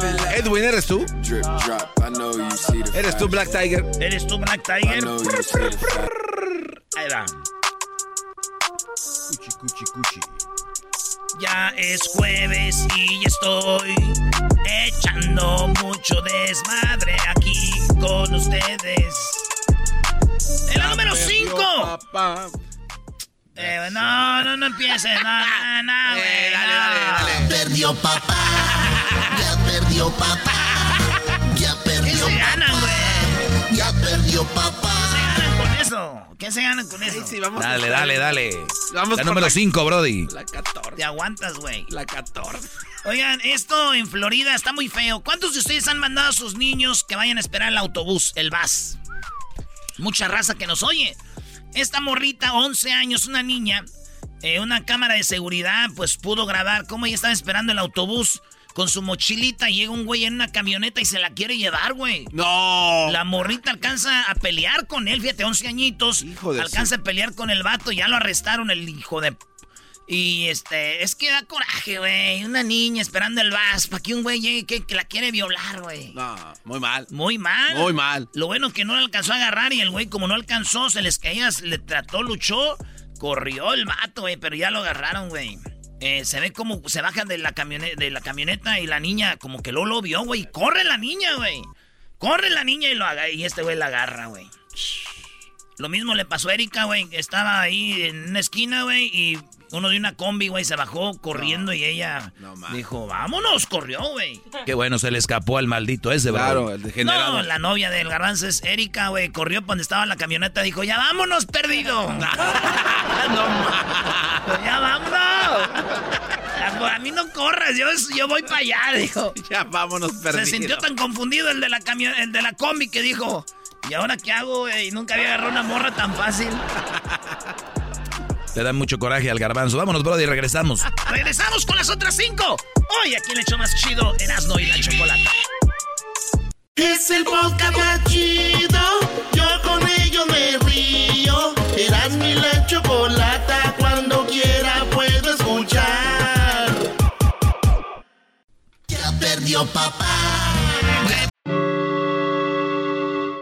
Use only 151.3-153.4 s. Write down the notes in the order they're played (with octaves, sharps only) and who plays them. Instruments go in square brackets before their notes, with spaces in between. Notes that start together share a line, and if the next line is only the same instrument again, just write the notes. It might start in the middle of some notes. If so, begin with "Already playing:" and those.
[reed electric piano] D3 F3 [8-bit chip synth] D4 G4 [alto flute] C#5 [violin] E5 C#6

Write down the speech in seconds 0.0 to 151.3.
Edwin, ¿eres tú? ¿Eres tú, Black Tiger? ¿Eres tú, Black Tiger? Ahí va. Cuchi, cuchi, cuchi. Ya es jueves y ya estoy echando mucho desmadre aquí con ustedes. En la número 5. Eh, no, no, no empieces. No, no, no, güey, no. Perdió papá. Ya perdió papá. Ya ¿Qué perdió güey? Ya perdió papá. ¿Qué se ganan con eso? Dale, dale, dale. Vamos la número la- 5, Brody. La 14. Te aguantas, güey. La 14. Oigan, esto en Florida está muy feo. ¿Cuántos de ustedes han mandado a sus niños que vayan a esperar el autobús, el bus? Mucha raza que nos oye. Esta morrita, 11 años, una niña, eh, una cámara de seguridad, pues pudo grabar cómo ella estaba esperando el autobús con su mochilita. y Llega un güey en una camioneta y se la quiere llevar, güey. No. La morrita alcanza a pelear con él, fíjate, 11 añitos. Hijo de alcanza a pelear con el vato, ya lo arrestaron el hijo de... Y este, es que da coraje, güey. Una niña esperando el bus para que un güey llegue que, que la quiere violar, güey. No, muy mal. Muy mal. Muy mal. Lo bueno que no le alcanzó a agarrar y el güey, como no alcanzó, se les caía, le trató, luchó, corrió el vato, güey, pero ya lo agarraron, güey. Eh, se ve como se bajan de la, camioneta, y la niña como que lo lo vio, güey. Corre la niña, güey. Corre la niña y lo y este güey la agarra, güey. Lo mismo le pasó a Erika, güey. Estaba ahí en una esquina, güey, y uno de una combi, güey, se bajó corriendo y ella No, dijo, vámonos, corrió, güey. Qué bueno, se le escapó al maldito ese, Brody. Claro, el degenerado. No, la novia del garbanzo es Erika, güey. Corrió donde estaba la camioneta. Dijo, ya vámonos, perdido. no, ya vámonos. A, mí no corras, yo, yo voy para allá, dijo. Ya vámonos perdidos. Se sintió tan confundido el de la camion el de la combi que dijo, ¿y ahora qué hago, güey? Nunca había agarrado una morra tan fácil. Te da mucho coraje al garbanzo. Vámonos, Brody, regresamos. Regresamos con las otras cinco. Hoy aquí le echo más chido Erasmo y la chocolata. Es el podcast más chido. Yo con ello me río. Eras mi la chocolata. Cuando quiera puedo escuchar. Ya perdió papá. Ya